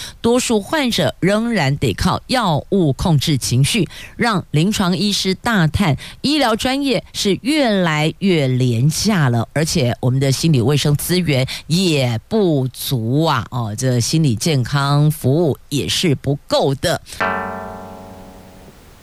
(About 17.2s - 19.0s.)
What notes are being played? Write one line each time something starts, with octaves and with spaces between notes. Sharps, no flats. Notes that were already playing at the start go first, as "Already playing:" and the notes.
F#2 G3 A3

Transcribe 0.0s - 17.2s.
多数患者仍然得靠药物控制情绪，让临床医师大叹，医疗专业是越来越。越廉价了，而且我们的心理卫生资源也不足啊！哦，这心理健康服务也是不够的。